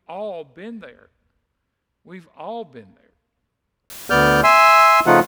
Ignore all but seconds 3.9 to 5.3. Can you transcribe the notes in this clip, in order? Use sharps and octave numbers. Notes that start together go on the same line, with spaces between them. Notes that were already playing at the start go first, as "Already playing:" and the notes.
D2 B3 D5 F6 G6
E5 G#5 C6 E6
C#3 F3 A3 D#4 F4 F#5